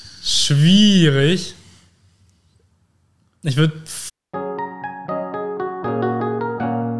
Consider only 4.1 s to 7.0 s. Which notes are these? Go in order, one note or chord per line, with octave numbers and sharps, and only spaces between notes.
F#3 C#4 G#4
A#5
G#5
F#3 C#4 D#5
G#4
F#4
A#2 A#3 C#4 G#4
F#4
G#4
A#4
A#2 A#3 C#4 F#5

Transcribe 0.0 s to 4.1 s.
schwierig. Ich würde,